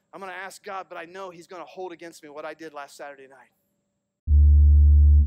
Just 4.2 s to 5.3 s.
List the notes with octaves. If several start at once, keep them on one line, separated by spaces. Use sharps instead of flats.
D2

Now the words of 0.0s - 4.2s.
I'm going to ask God, but I know He's going to hold against me what I did last Saturday night.